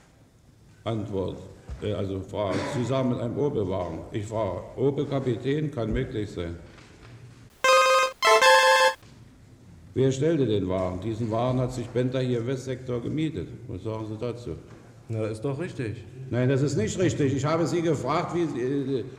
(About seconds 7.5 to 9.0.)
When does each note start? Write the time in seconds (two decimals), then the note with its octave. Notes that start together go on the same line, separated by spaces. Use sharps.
7.64 C5 D#6
8.22 A4 E5 C6
8.42 C5 A5 G#6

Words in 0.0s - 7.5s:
Antwort. Äh, Also Frage. Sie sagen mit einem Opelwagen. Ich frage. Opel-Kapitän kann möglich sein.